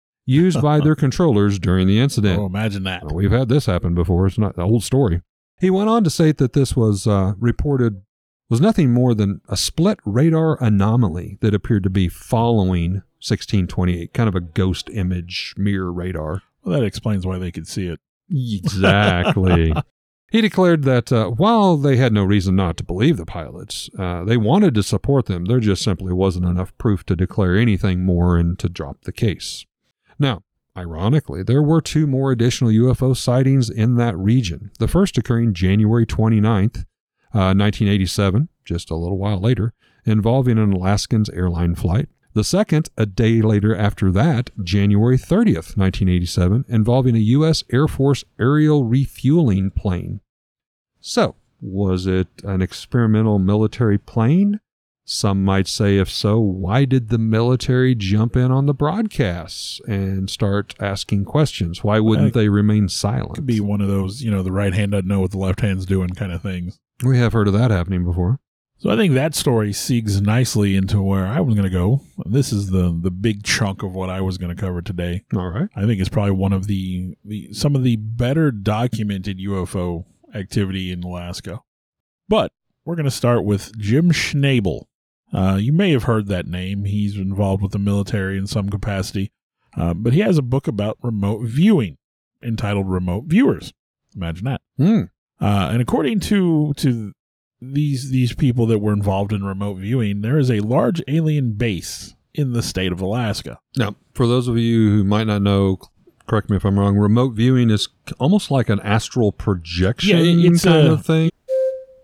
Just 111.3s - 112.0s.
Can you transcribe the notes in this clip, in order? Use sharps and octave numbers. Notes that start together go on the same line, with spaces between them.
C5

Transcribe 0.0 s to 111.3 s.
used by their controllers during the incident. Oh, imagine that. We've had this happen before. It's not an old story. He went on to state that this was uh, reported was nothing more than a split radar anomaly that appeared to be following 1628, kind of a ghost image mirror radar. Well, that explains why they could see it. Exactly. he declared that uh, while they had no reason not to believe the pilots, uh, they wanted to support them. There just simply wasn't enough proof to declare anything more and to drop the case. Now, Ironically, there were two more additional UFO sightings in that region. The first occurring January 29th, uh, 1987, just a little while later, involving an Alaskan's airline flight. The second, a day later after that, January 30th, 1987, involving a U.S. Air Force aerial refueling plane. So, was it an experimental military plane? Some might say, if so, why did the military jump in on the broadcasts and start asking questions? Why wouldn't Uh, they remain silent? Could be one of those, you know, the right hand doesn't know what the left hand's doing kind of things. We have heard of that happening before. So I think that story segues nicely into where I was going to go. This is the the big chunk of what I was going to cover today. All right. I think it's probably one of the, the some of the better documented UFO activity in Alaska. But we're going to start with Jim Schnabel. Uh, you may have heard that name. He's involved with the military in some capacity, uh, but he has a book about remote viewing entitled "Remote Viewers." Imagine that. Hmm. Uh, and according to to these these people that were involved in remote viewing, there is a large alien base in the state of Alaska. Now, for those of you who might not know, correct me if I'm wrong. Remote viewing is almost like an astral projection it's kind a, of thing.